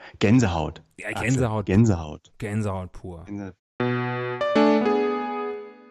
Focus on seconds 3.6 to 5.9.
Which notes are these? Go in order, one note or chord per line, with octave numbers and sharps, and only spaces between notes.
B2
D5
A3 D4 D5 G#5
B3 G#4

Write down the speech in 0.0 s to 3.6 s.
Gänsehaut. Ja, Gänsehaut. Also, Gänsehaut. Gänsehaut pur. Gänsehaut.